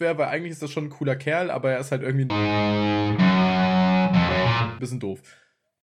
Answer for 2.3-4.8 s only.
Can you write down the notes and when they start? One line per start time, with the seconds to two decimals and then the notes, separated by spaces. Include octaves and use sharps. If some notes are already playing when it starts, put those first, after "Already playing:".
Already playing: G#2
3.19 F#2
4.14 F2
4.29 F#2
4.44 A#2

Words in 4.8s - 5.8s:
bisschen doof.